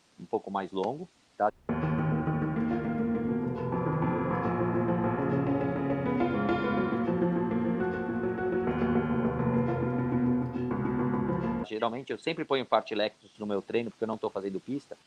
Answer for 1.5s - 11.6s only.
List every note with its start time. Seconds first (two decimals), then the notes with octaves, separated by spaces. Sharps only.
1.69 D#2
1.83 D#3
1.98 D#3
2.12 D#2
2.27 D#3
2.42 D#3
2.56 A#3
2.71 F4
2.85 A#3
2.99 A#3
3.15 A#3
3.28 B2
3.43 F1
3.57 F1
3.72 F2
3.86 D#3
4.02 F2
4.16 F1
4.31 A#1
4.45 A#1
4.59 F3
4.74 A#2
4.88 F3
5.04 A#1
5.18 C#3
5.32 C#3
5.47 C#4
5.61 C#4
5.76 C#3
5.90 C#4
6.06 B3
6.20 F4
6.34 G#2
6.49 F4
6.64 B3
6.77 F#3
6.92 A#2
7.07 F3
7.22 F3
7.36 A#2
7.51 A#3
7.65 F3
7.80 F#4
7.94 F#4
8.09 A#2
8.23 F#3
8.38 F#4
8.52 F#3
8.67 D#2
8.82 D#2
8.95 D#2
9.10 F1
9.25 D#2
9.39 F1
9.54 A#3
9.68 F4
9.82 B2
9.98 B2
10.12 B2
10.27 B2
10.42 B2
10.55 B2
10.71 C#2
10.85 B2
10.99 C#2
11.14 C#2
11.28 F3
11.43 A#3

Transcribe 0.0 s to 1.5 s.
um pouco mais longo, Tá?